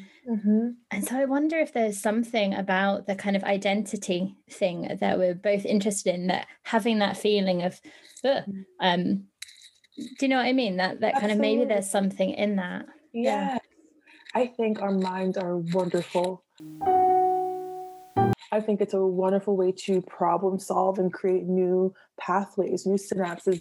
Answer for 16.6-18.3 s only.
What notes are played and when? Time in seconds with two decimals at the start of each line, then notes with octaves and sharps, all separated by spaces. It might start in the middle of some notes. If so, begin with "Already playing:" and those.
Already playing: D#3
16.81 G5
16.86 F#4 F#5
18.16 A#2 G3 G4 G5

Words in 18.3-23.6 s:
I think it's a wonderful way to problem solve and create new pathways, new synapses